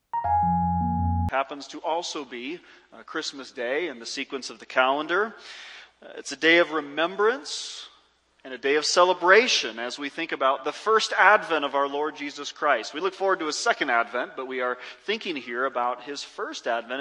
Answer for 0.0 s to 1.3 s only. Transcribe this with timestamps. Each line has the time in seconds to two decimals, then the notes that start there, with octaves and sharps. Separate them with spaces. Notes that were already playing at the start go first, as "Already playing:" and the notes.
0.13 A#5
0.24 F2 F5 G#5
0.43 F3
0.62 F2
0.81 A#3
0.99 F2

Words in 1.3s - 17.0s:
happens to also be uh, Christmas Day in the sequence of the calendar. Uh, it's a day of remembrance and a day of celebration as we think about the first advent of our Lord Jesus Christ. We look forward to a second advent, but we are thinking here about his first advent